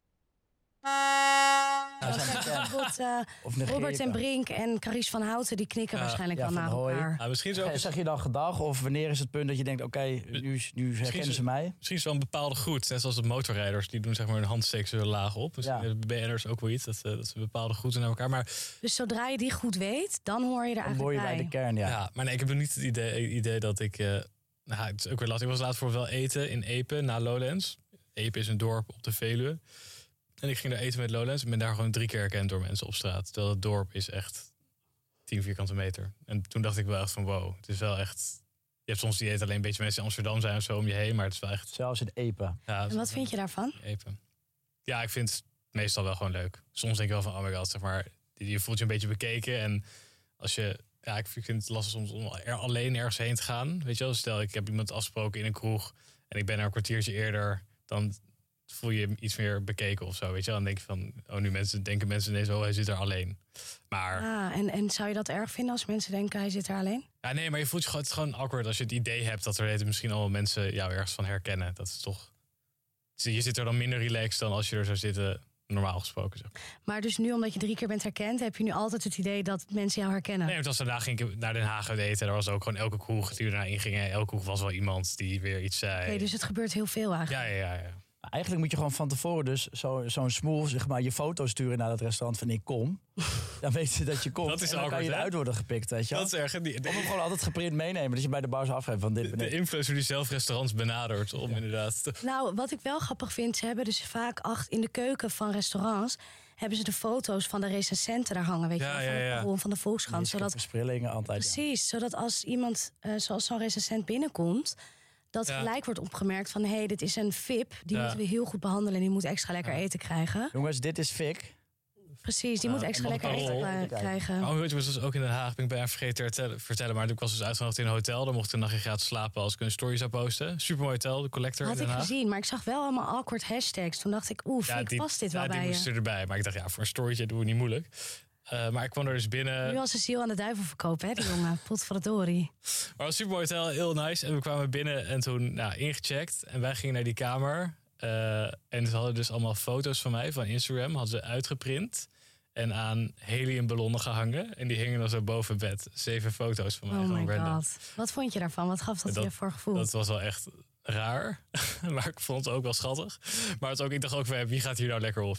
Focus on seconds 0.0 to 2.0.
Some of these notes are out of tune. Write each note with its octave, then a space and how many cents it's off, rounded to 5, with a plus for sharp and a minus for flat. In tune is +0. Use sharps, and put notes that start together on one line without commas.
C#4 -10